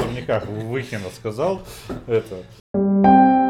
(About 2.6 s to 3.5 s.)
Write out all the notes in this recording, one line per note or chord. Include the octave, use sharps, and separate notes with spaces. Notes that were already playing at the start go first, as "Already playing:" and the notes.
G3
C4 G5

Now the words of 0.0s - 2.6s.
турниках Выхина сказал это.